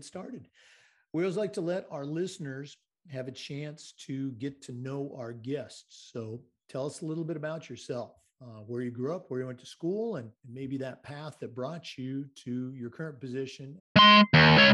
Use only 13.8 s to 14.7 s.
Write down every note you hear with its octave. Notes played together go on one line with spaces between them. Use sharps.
G#3 C6
D#2
G#3 C#5